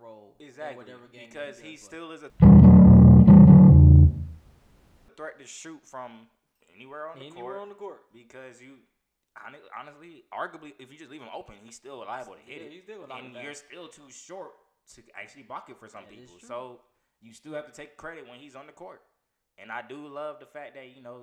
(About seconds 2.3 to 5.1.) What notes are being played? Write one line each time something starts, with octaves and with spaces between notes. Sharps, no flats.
E2 B2 E3 G3
F#3 A3
E2 B2
E2 C#3 E3 G3
D3 F#3
E2 C#3